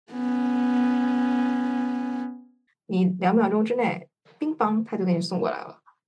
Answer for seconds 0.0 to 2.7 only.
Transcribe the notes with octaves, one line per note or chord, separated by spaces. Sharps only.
B3 C#4